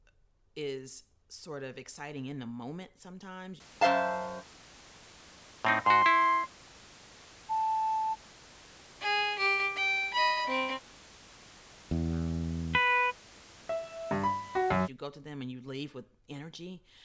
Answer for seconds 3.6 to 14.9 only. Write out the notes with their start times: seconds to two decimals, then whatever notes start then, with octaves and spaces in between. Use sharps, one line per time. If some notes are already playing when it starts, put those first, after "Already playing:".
3.81 F#2 C5 E5 F5 A5
5.65 A2 C4 D#4
5.86 G#2 F#4 C6
6.06 E4
7.49 A5
9.01 G#4
9.39 G4
9.76 G5
10.14 D#5 B5
10.47 C4
11.91 E2
12.75 B4
13.69 E5
14.11 G2
14.24 B5
14.55 F#4
14.70 F#2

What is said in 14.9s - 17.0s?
You go to them and you leave with energy,